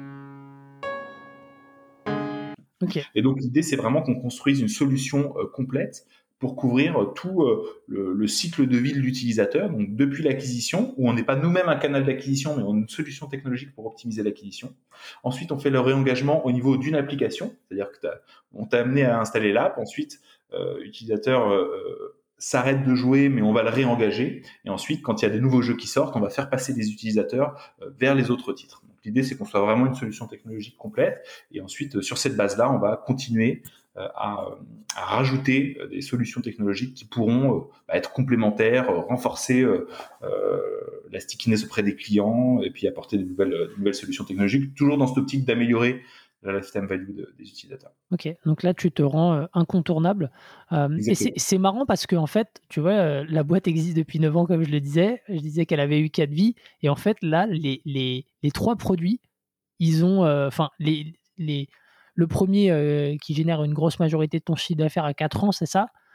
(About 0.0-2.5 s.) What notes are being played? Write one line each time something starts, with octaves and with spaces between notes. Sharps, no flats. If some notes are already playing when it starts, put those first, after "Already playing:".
Already playing: C#3
C#5
D3 G#3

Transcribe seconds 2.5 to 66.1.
Et donc l'idée, c'est vraiment qu'on construise une solution euh, complète pour couvrir euh, tout euh, le, cycle de vie de l'utilisateur, donc depuis l'acquisition, où on n'est pas nous-mêmes un canal d'acquisition, mais on a une solution technologique pour optimiser l'acquisition. Ensuite, on fait le réengagement au niveau d'une application, c'est-à-dire que on t'a amené à installer l'app, ensuite, euh, utilisateur s'arrête de jouer, mais on va le réengager. Et ensuite, quand il y a des nouveaux jeux qui sortent, on va faire passer les utilisateurs vers les autres titres. L'idée, c'est qu'on soit vraiment une solution technologique complète. Et ensuite, sur cette base-là, on va continuer euh, à, à, rajouter euh, des solutions technologiques qui pourront euh, bah, être complémentaires, renforcer la stickiness auprès des clients et puis apporter de nouvelles, nouvelles solutions technologiques, toujours dans cette optique d'améliorer la lifetime value des utilisateurs. Ok, donc là tu te rends incontournable. et c'est marrant parce que en fait, tu vois, la boîte existe depuis 9 ans, comme je le disais. Je disais qu'elle avait eu 4 vies. Et en fait, là, les, les, les trois produits, ils ont, enfin, les, les, le premier euh, qui génère une grosse majorité de ton chiffre d'affaires à 4 ans, c'est ça?